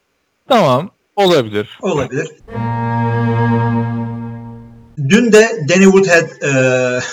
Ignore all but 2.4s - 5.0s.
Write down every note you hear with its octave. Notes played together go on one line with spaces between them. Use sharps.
A#2 A#3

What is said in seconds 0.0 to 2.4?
Tamam. Olabilir. Olabilir.